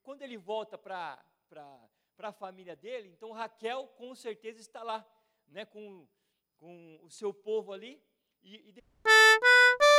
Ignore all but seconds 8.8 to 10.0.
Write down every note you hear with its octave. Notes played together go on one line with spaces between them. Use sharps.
A4
B4
D5